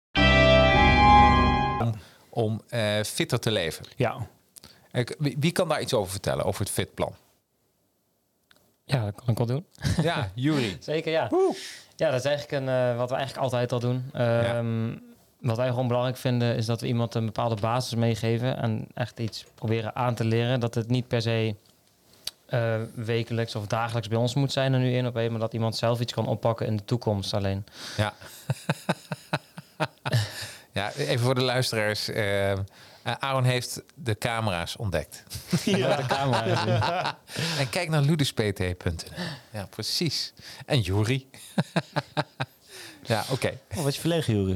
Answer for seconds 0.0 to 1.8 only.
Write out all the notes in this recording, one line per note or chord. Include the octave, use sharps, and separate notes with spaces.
C2 G2 G4 E5
F1 C#2 G2 B2 G#5 C6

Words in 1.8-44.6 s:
Ja. om fitter te leven. ja. Wie kan daar iets over vertellen, over het Fitplan? Ja, dat kan ik wel doen. Ja, Jury. Zeker, ja. Ja, dat is eigenlijk een, eh, wat we eigenlijk altijd al doen. Ehm, Wat wij gewoon belangrijk vinden is dat we iemand een bepaalde basis meegeven en echt iets proberen aan te leren. Dat het niet per se eh, wekelijks of dagelijks bij ons moet zijn er nu één op één, maar dat iemand zelf iets kan oppakken in de toekomst alleen. Ja. ja, even voor de luisteraars. eh, Aaron heeft de camera's ontdekt. Ja. De camera. is nu. En kijk naar luduspt.nl. Ja, precies. En Jury. ja, oké. Oh, wat je verlegen, Jury.